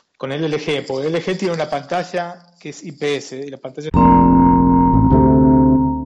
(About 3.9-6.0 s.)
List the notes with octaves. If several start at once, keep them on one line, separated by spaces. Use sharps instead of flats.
F1 A#1 A#2 C4 A#5
A1
D2 C3 A3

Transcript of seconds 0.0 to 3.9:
con el LG, porque el LG tiene una pantalla que es IPS, y la pantalla